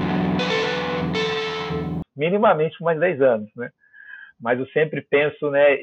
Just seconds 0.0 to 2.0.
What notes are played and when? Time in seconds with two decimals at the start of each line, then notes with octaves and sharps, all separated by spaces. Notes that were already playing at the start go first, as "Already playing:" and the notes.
Already playing: E2 D3 F#3
0.39 B4
0.50 A4
0.62 B4
1.15 A4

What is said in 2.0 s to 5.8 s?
Minimamente por mais 10 anos, né? Mas eu sempre penso, né?